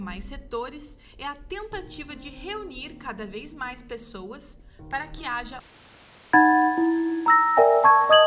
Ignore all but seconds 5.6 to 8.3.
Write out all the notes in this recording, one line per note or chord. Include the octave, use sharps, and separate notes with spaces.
D#4 F#5 B5 G#6 A6
E4
A#5 E6 A#6
A#4 D5 E5 G5 G#5
A5 C#6 G#6
D#5 D#6 G#6 F#7